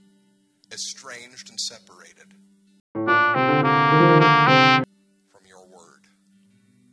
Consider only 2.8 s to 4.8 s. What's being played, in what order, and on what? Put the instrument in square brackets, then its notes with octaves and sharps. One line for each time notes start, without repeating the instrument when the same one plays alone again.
[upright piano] A2
[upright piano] A#2 [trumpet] D4
[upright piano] C3 [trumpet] C4
[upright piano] D3
[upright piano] D3 [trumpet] A#3
[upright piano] D#3
F3
D#3
[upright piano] D3 [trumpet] A#3
[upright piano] C3 [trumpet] C4